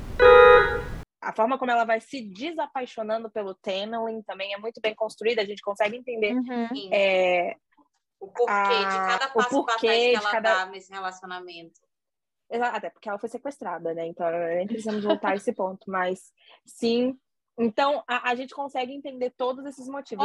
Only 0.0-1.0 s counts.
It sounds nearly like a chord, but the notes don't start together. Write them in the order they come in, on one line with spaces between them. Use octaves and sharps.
B4 G#4 A#4